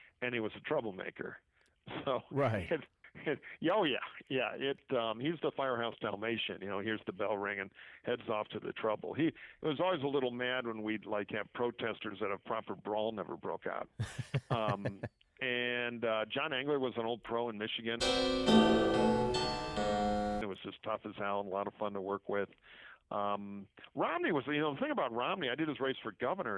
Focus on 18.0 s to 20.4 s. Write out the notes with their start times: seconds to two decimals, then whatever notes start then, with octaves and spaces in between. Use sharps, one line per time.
18.01 C4 F#4 A#4 B4 D5 G5
18.47 A1 D2 A3 G4 D#6
18.94 B2
19.34 D3 D#3 A5
19.77 G#2